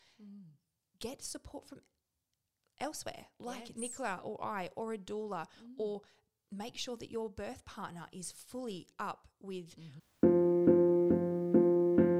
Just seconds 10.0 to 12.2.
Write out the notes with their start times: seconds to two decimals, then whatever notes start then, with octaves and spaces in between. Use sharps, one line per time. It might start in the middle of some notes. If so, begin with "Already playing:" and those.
10.23 F3
10.67 F3
11.10 F3
11.54 F3
11.98 F3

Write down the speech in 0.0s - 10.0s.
mm. Get support from elsewhere, like Yes. Nicola or I, or a doula, or make sure that your birth partner is fully up with,